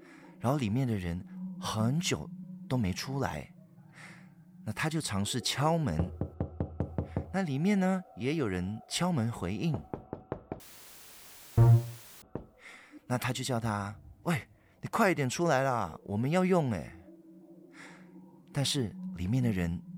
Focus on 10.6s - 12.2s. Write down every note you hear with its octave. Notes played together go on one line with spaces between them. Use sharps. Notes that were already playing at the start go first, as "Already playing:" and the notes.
A#2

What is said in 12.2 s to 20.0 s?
那他就叫他：“喂，你快一点出来啦，我们要用哎。”但是里面的人